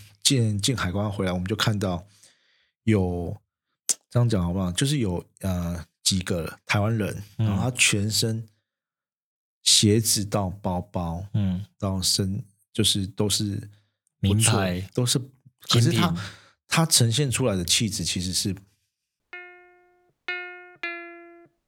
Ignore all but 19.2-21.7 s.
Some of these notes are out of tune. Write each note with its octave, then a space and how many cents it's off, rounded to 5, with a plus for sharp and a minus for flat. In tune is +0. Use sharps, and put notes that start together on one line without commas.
F4 +35
F4 +40
F4 -40